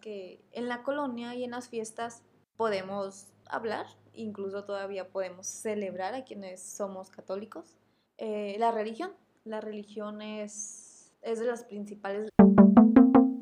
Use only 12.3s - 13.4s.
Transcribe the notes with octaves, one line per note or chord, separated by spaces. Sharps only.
G3 A3
G3 A3
A3 B3
A#3 C4
A#3 C4